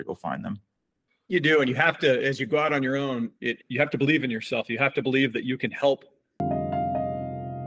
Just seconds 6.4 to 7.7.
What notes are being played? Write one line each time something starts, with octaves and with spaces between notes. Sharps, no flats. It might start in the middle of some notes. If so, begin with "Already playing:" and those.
Already playing: F1 F2 D3 G3 F5
D#5
F5
D#5